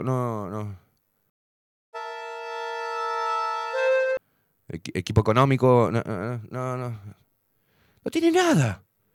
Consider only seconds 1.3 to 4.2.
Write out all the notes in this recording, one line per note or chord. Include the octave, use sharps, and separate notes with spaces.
A#4 E5 A5
C5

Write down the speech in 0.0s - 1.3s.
No, no.